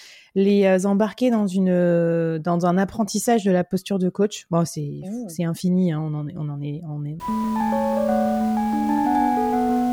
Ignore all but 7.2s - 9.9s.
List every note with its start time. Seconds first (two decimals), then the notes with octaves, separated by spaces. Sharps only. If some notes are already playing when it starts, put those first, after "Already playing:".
Already playing: B5
7.28 A3
7.44 A3
7.56 A5
7.60 A3 G#5
7.72 C#5
7.76 A3
7.84 C#5
7.92 A3 D5
8.09 A3 F#5
8.25 A3
8.41 A3
8.57 A3 G#5
8.73 D4 G#5
8.89 D4 A5
8.98 G#5
9.05 B3 F#5
9.15 G#5
9.21 B3
9.37 A4
9.53 B3 F#5
9.69 B3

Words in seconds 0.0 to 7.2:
les euh, embarquer dans une dans un apprentissage de la posture de coach. Bon, c'est mmh. c'est infini. Hein. On en est on en est on est